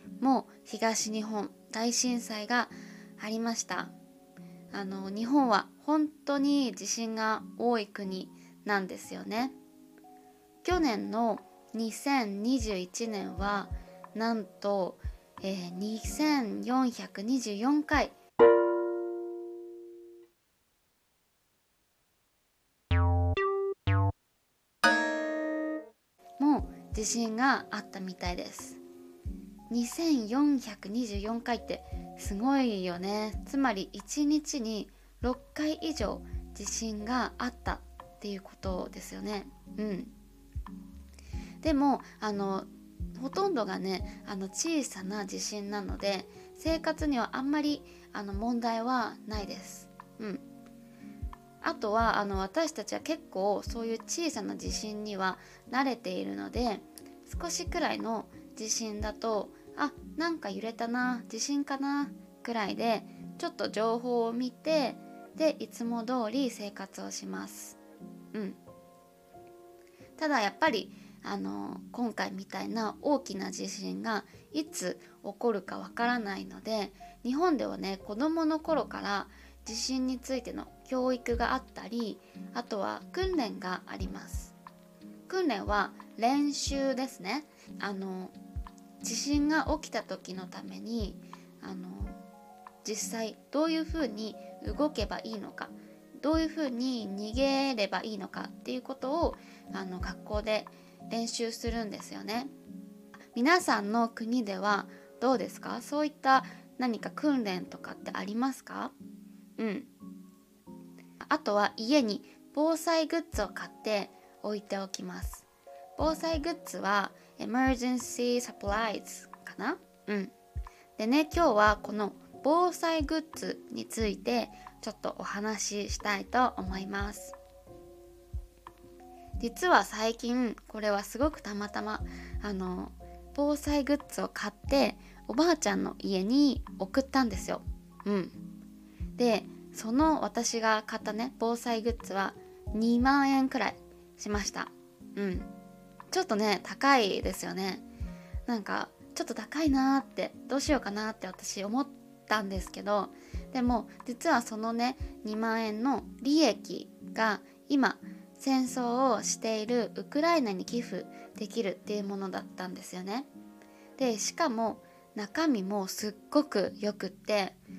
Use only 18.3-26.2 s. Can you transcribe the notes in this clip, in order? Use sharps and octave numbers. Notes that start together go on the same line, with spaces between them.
F4 A#4 D5 B5
F2
G4
G2
A3 A#3 D#4 C#5 A#5 D#6 F#6 G#6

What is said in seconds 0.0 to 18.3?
も東日本大震災がありましたあの日本は本当に地震が多い国なんですよね去年の 2021年は なんと、えー、2424回